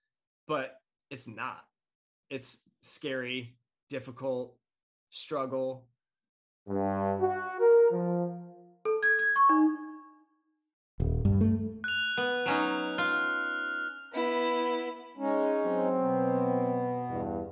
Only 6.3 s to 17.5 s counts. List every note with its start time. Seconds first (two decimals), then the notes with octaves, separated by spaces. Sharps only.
6.68 G2
7.19 F#4
7.59 A#4
7.91 F3
8.85 A4
9.03 G#6
9.19 G#6
9.36 C#6
9.49 D#4
11.00 D#1
11.25 G2
11.41 A3
11.84 F#6 F7
12.17 B3
12.46 F#3 C#4 D#4
12.98 F4 F6
14.13 B3 E4
15.17 G#3 C#4 D#4
15.64 F#3 C4
16.00 B2 B3
17.10 E2 G2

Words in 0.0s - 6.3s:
but it's not it's scary difficult struggle